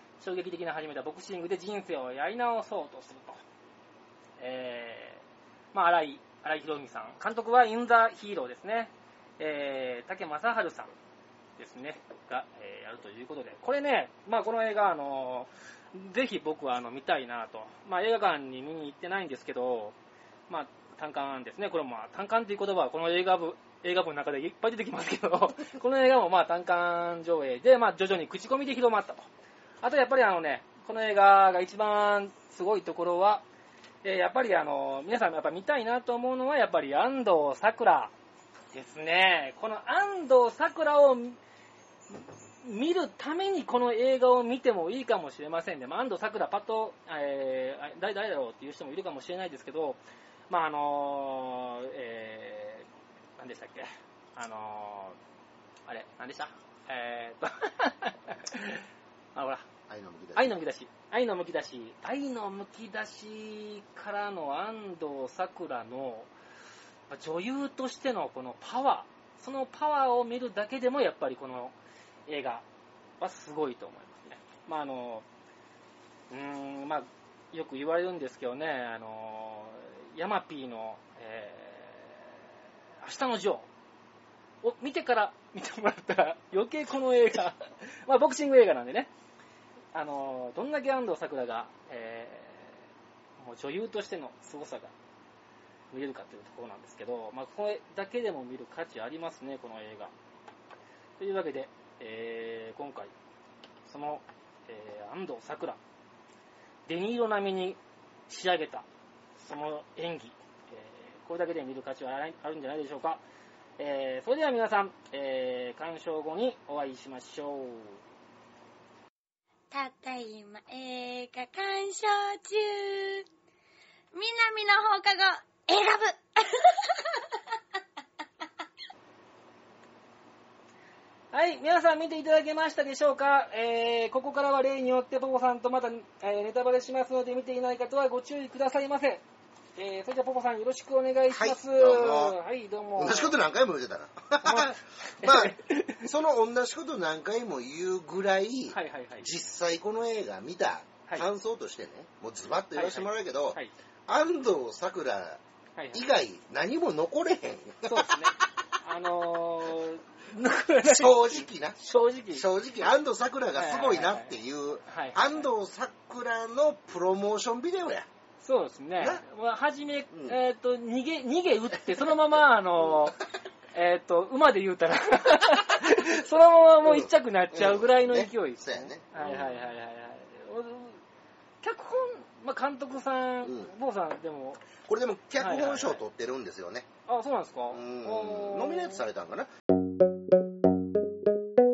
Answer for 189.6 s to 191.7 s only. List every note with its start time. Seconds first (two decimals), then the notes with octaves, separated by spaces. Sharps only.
189.69 F#2
190.00 F#3
190.32 F#3
190.64 F#2
190.95 G#3
191.26 G#3
191.58 B3